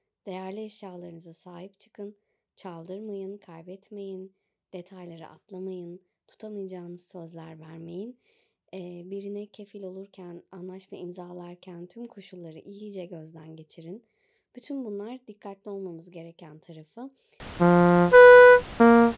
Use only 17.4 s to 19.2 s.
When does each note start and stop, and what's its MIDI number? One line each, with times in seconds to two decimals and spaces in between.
17.61 18.06 53
18.13 18.55 71
18.80 19.08 58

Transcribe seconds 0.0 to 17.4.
değerli eşyalarınıza sahip çıkın. Çaldırmayın, kaybetmeyin, detayları atlamayın, tutamayacağınız sözler vermeyin. Birine kefil olurken, anlaşma imzalarken tüm koşulları iyice gözden geçirin. Bütün bunlar dikkatli olmamız gereken tarafı.